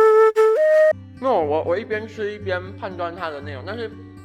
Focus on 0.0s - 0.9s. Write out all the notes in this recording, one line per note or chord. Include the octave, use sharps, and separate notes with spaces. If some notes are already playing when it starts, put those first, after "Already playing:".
Already playing: A4
A4
D#5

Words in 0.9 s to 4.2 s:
那我我一边吃一边判断它的内容，但是